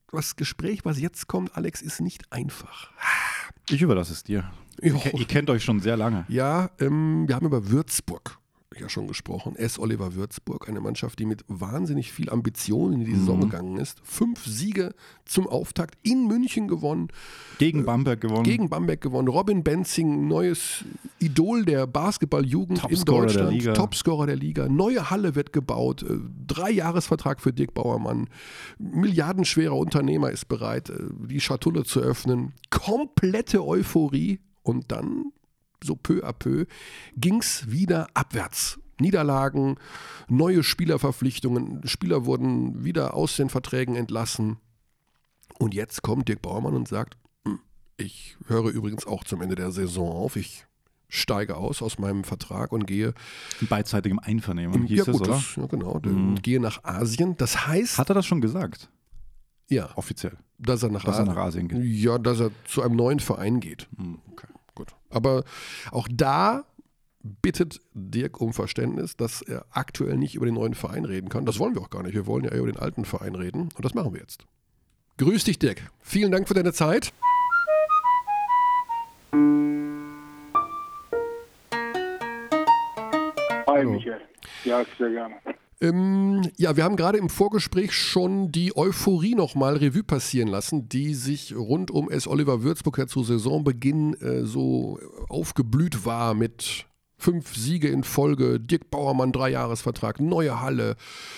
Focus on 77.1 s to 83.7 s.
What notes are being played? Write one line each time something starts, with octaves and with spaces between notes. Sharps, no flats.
B5
F6
D#5
D#6
B5
G#5
B5
A#5
D3
D6
A#4
A#3
F#4
A#3
D#4
A#5
A3
D#4
D5
A#3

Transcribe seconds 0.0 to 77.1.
das Gespräch, was jetzt kommt, Alex, ist nicht einfach. Ich überlasse es dir. Jo. Ihr, ihr kennt euch schon sehr lange. Ja, ähm, wir haben über Würzburg ja schon gesprochen. S. Oliver Würzburg, eine Mannschaft, die mit wahnsinnig viel Ambition in die Saison gegangen ist. Fünf Siege zum Auftakt in München gewonnen, Gegen Bamberg gewonnen. gegen Bamberg gewonnen. Robin Benzing, neues Idol der Basketballjugend in Topscorer der Deutschland. Liga. Topscorer der Liga. Neue Halle wird gebaut. Äh, Drei-Jahresvertrag für Dirk Bauermann. Milliardenschwerer Unternehmer ist bereit, äh, die Schatulle zu öffnen. Komplette Euphorie. Und dann so peu à peu, ging es wieder abwärts. Niederlagen, neue Spielerverpflichtungen, Spieler wurden wieder aus den Verträgen entlassen. Und jetzt kommt Dirk Bauermann und sagt, "Hm, ich höre übrigens auch zum Ende der Saison auf, ich steige aus aus meinem Vertrag und gehe In beidseitigem Einvernehmen hieß ja, es, gut, oder? Mhm. das, ja, genau, und gehe nach Asien. Das heißt, Hat er das schon gesagt? ja, Offiziell. dass er nach, Dass er A- nach Asien geht. Ja, dass er zu einem neuen Verein geht. Hm, okay. Gut. Aber auch da bittet Dirk um Verständnis, dass er aktuell nicht über den neuen Verein reden kann. Das wollen wir auch gar nicht. Wir wollen ja eher über den alten Verein reden und das machen wir jetzt. Grüß dich, Dirk. Vielen Dank für deine Zeit.